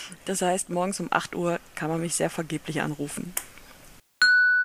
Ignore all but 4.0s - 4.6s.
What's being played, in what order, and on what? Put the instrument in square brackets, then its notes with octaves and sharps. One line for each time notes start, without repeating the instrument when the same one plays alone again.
[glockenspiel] F#6